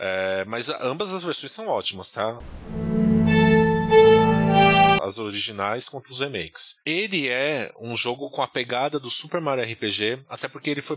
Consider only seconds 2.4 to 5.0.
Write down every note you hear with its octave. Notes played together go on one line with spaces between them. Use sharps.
F#2 E3 A3
A4 A5
A2 E3 G3 A4 A5
G4 G5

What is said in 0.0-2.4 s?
É, mas ambas as versões são ótimas, tá?